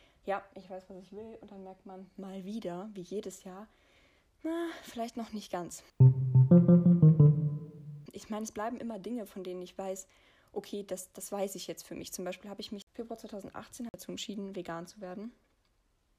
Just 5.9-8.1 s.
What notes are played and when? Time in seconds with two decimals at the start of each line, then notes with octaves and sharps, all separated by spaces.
6.00 C3
6.35 C3
6.51 F3
6.69 F3
6.86 F3
7.03 D#3
7.20 D3